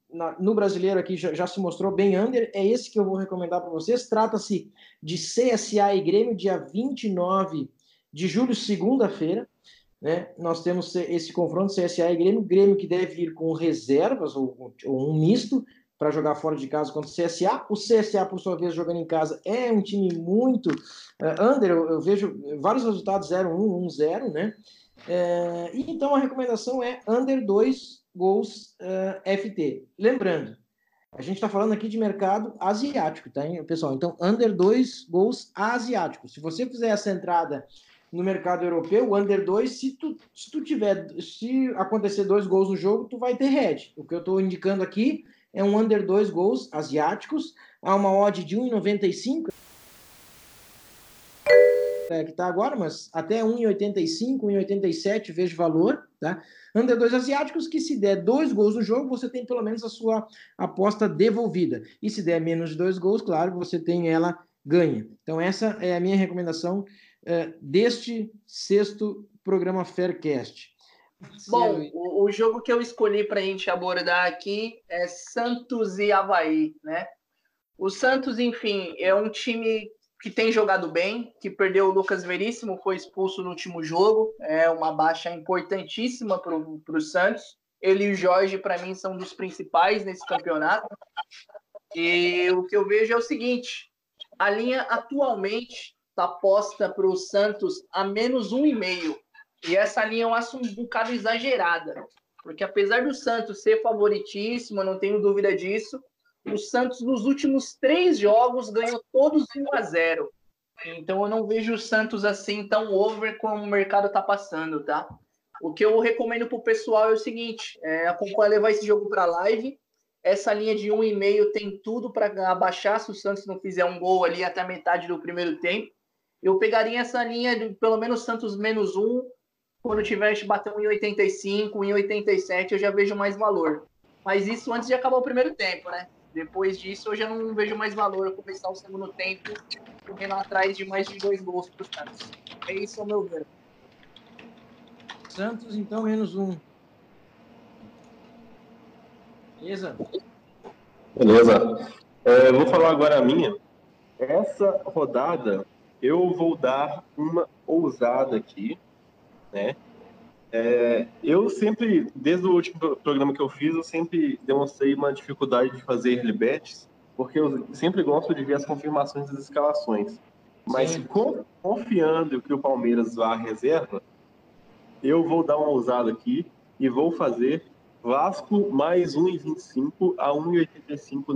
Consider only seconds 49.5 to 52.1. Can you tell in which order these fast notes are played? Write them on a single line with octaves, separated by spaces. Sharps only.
D5 B4 G#4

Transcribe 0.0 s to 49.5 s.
na, no brasileiro aqui já, já, se mostrou bem under, é esse que eu vou recomendar para vocês. Trata-se de CSA e Grêmio, dia 29 de julho, segunda-feira. Né? Nós temos esse confronto CSA e Grêmio, Grêmio que deve ir com reservas ou, ou um misto para jogar fora de casa contra o CSA. O CSA, por sua vez, jogando em casa, é um time muito uh, under. Eu, eu, vejo vários resultados 0-1, 1-0, né? É, então a recomendação é under 2 gols uh, eh, FT. Lembrando, a gente está falando aqui de mercado asiático, tá, hein, pessoal? Então, under 2 gols asiáticos. Se você fizer essa entrada no mercado europeu, under 2, se tu, se tu tiver, se acontecer dois gols no jogo, tu vai ter head. O que eu estou indicando aqui é um under 2 gols asiáticos, há uma odd de 1,95,